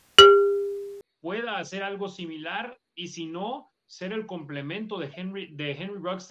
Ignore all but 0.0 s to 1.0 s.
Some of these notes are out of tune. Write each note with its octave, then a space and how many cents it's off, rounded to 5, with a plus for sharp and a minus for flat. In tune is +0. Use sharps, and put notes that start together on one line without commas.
G4 +40